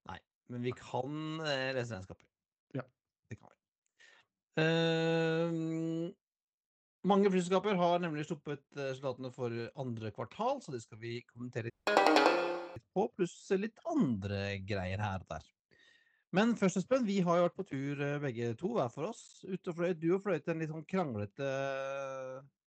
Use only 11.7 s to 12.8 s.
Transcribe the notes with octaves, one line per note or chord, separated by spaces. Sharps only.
G#3
G3
D#3
C#3
F3